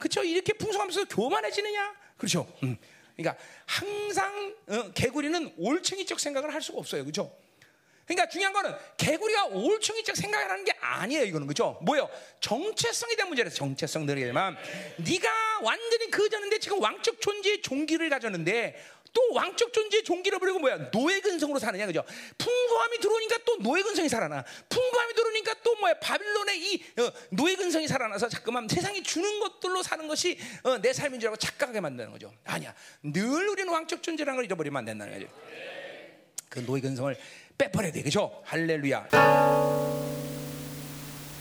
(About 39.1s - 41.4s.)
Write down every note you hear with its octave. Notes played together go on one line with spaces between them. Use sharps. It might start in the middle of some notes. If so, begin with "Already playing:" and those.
D3 B3 C#4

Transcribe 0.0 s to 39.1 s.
그렇죠? 이렇게 풍성하면서 교만해지느냐? 그렇죠? 음. 그러니까 항상 어, 개구리는 올챙이적 생각을 할 수가 없어요. 그렇죠? 그러니까 중요한 거는 개구리가 올챙이적 생각을 하는 게 아니에요. 이거는 그죠? 뭐요? 정체성에 대한 문제라서 정체성 늘리지만 네가 완전히 그전인데 지금 왕적 존재의 종기를 가졌는데 또 왕적 존재의 종기를 버리고 뭐야 노예 근성으로 사느냐 그죠? 풍부함이 들어오니까 또 노예 근성이 살아나. 풍부함이 들어오니까 또 뭐야 바빌론의 이 어, 노예 근성이 살아나서 자꾸만 세상이 주는 것들로 사는 것이 어, 내 삶인 줄 알고 착각하게 만드는 거죠. 아니야. 늘 우리는 왕적 존재라는 걸 잊어버리면 안 된다는 거죠. 그 노예 근성을 빼버려야 돼. 그죠? 할렐루야.